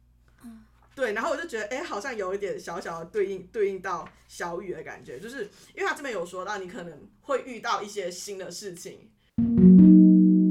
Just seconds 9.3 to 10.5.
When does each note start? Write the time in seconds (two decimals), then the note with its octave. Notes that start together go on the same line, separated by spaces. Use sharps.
9.38 A#3
9.58 F#3
9.79 D#4